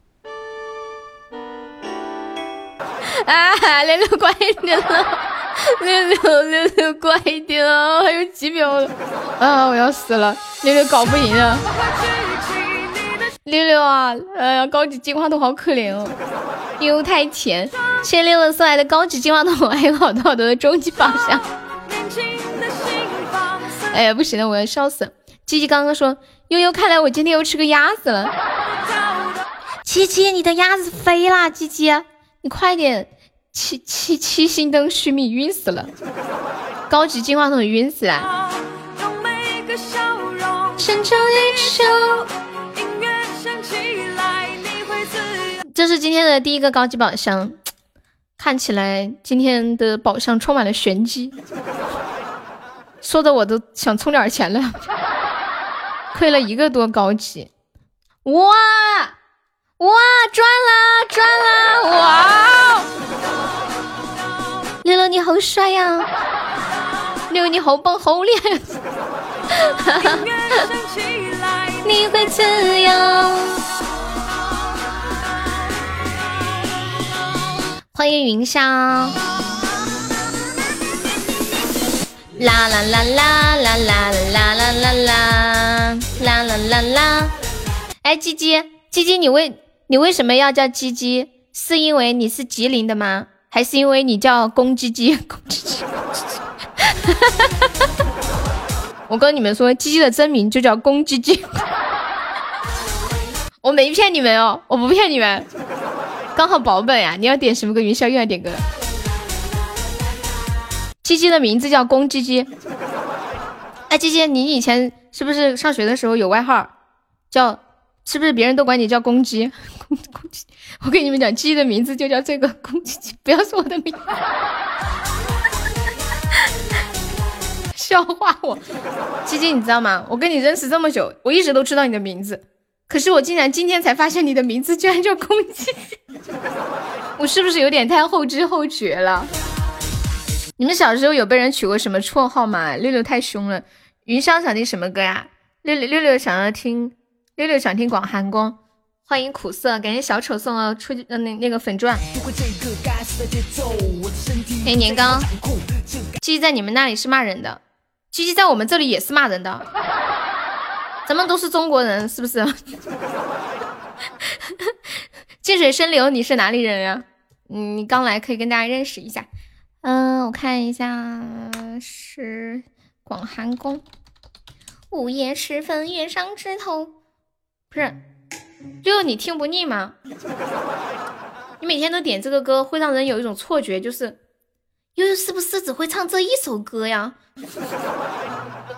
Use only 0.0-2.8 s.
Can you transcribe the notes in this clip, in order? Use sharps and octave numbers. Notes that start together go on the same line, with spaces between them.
A4 D5 D6
B3 D4 A#4 B4
A3 C#4 E4 F#4 G4
E5 G#5 C#6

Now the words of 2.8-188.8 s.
啊，六六快点了，六六六六快点啊，还有几秒了，啊，我要死了，六六搞不赢啊，六六啊，哎呀，高级进化筒好可怜哦，悠悠太甜，谢谢六六送来的高级进化筒，还有好多好多的终极宝箱，哎呀，不行了，我要笑死了，鸡鸡刚刚说，悠悠，看来我今天又吃个鸭子了，七七，你的鸭子飞啦，鸡鸡。你快点，七七七星灯续命，晕死了！高级金话筒晕死了！这是今天的第一个高级宝箱，看起来今天的宝箱充满了玄机，说的我都想充点钱了，亏了一个多高级，哇！哇，赚啦赚啦！哇，六六你好帅呀！六六你好棒好厉害！你会怎样？欢迎云霄！啦啦啦啦啦啦啦啦啦啦啦啦啦啦！哎，鸡鸡鸡鸡，你为。你为什么要叫鸡鸡？是因为你是吉林的吗？还是因为你叫公鸡鸡？公鸡鸡，我跟你们说，鸡鸡的真名就叫公鸡鸡。我没骗你们哦，我不骗你们，刚好保本呀。你要点什么歌？云霄又要点歌。鸡鸡的名字叫公鸡鸡。哎，鸡鸡，你以前是不是上学的时候有外号叫是不是别人都管你叫公鸡？公公鸡，我跟你们讲，鸡的名字就叫这个公鸡，不要说我的名。笑话我，鸡鸡，你知道吗？我跟你认识这么久，我一直都知道你的名字，可是我竟然今天才发现你的名字居然叫公鸡，我是不是有点太后知后觉了？你们小时候有被人取过什么绰号吗？六六太凶了。云霄想听什么歌呀？六六六六想要听，六六想听广寒宫。欢迎苦涩，感谢小丑送了出呃那那个粉钻。欢迎年糕，鸡鸡在你们那里是骂人的，鸡鸡在我们这里也是骂人的。咱们都是中国人，是不是？近水深流，你是哪里人呀？你刚来可以跟大家认识一下。嗯，我看一下，是广寒宫。午夜时分，月上枝头，不是，六，你听不腻吗？你每天都点这个歌，会让人有一种错觉，就是悠悠是不是只会唱这一首歌呀？